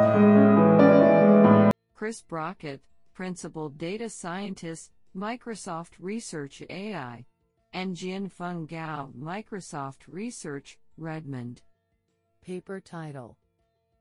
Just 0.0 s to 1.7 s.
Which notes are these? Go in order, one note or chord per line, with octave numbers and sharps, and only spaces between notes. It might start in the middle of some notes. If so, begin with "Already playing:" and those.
Already playing: A2 D#5
G#3
C#4
E3
C#4 D5
E3
G#3
A2